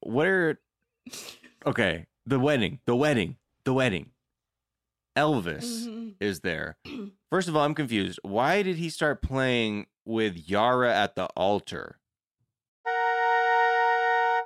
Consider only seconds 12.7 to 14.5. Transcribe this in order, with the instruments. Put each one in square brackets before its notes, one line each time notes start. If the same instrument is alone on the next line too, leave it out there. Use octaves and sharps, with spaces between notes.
[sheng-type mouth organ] A#4 F#5 A#5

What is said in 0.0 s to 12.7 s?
what are okay? The wedding, the wedding, the wedding. Elvis Mhm. is there. First of all, I'm confused. Why did he start playing with Yara at the altar?